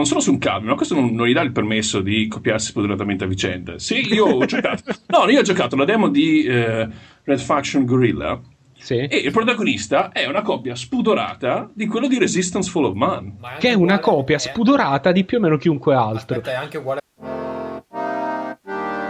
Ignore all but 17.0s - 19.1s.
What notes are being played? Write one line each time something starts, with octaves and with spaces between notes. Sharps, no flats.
F2 C3 D#3 A3
C3 G3 A#3 D#4
D#2 D#3 G3 D4 G4